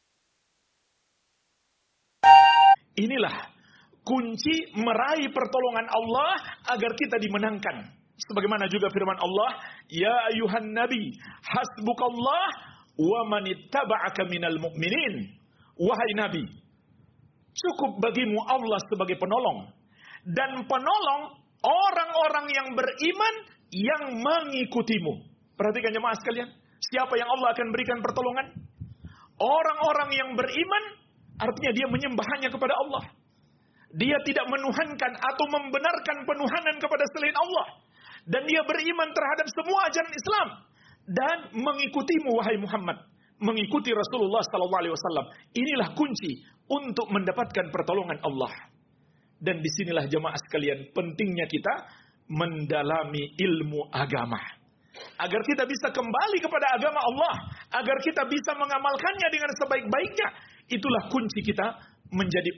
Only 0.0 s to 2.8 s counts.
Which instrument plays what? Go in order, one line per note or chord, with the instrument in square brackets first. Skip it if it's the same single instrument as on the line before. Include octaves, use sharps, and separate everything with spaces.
[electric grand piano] G5 [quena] A#5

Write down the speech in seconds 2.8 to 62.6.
Inilah kunci meraih pertolongan Allah agar kita dimenangkan. Sebagaimana juga firman Allah, "Ya ayuhan nabi, hasbukallah wa man ittaba'aka minal mu'minin." Wahai nabi, cukup bagimu Allah sebagai penolong dan penolong Orang-orang yang beriman yang mengikutimu. Perhatikan jemaah sekalian. Siapa yang Allah akan berikan pertolongan? Orang-orang yang beriman artinya dia menyembah hanya kepada Allah. Dia tidak menuhankan atau membenarkan penuhanan kepada selain Allah. Dan dia beriman terhadap semua ajaran Islam. Dan mengikutimu wahai Muhammad. Mengikuti Rasulullah SAW. Inilah kunci untuk mendapatkan pertolongan Allah. Dan di sinilah jemaah sekalian pentingnya kita mendalami ilmu agama. Agar kita bisa kembali kepada agama Allah. Agar kita bisa mengamalkannya dengan sebaik-baiknya. Itulah kunci kita menjadi